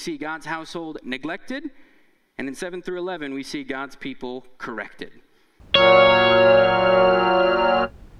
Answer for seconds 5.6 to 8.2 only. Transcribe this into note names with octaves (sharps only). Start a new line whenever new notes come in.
A#2 F#3 C#5 F6